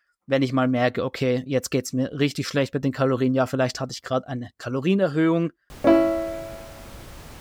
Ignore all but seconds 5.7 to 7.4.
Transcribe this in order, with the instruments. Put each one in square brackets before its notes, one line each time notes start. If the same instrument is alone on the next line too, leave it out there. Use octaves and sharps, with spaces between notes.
[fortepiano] C#4 E4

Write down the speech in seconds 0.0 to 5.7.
wenn ich mal merke, okay, jetzt geht's mir richtig schlecht mit den Kalorien, ja, vielleicht hatte ich gerade eine Kalorienerhöhung